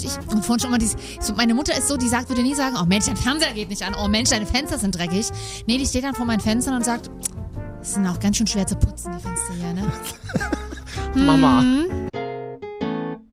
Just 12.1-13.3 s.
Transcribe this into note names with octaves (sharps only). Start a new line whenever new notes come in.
C3 G#4 A#4 F5
G#4
E3 A3 B3 C#4